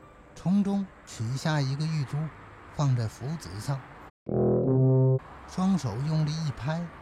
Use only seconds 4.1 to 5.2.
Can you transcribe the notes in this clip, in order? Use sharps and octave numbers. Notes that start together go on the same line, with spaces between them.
E1
C3